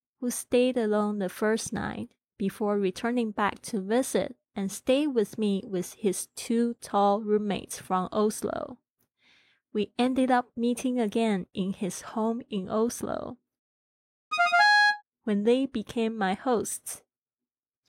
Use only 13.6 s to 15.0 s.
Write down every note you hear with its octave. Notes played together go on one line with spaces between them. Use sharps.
D#6
F5
D#6
F5
G#5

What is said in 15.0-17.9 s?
when they became my hosts